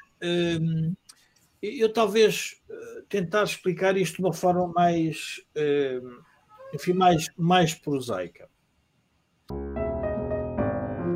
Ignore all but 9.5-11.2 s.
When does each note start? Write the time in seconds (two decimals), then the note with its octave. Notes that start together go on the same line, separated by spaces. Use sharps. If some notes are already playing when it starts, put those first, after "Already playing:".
Already playing: C#2
9.76 E1 E5
10.03 D#5
10.16 E1
10.31 D#5
10.58 G#1 D5
10.99 F3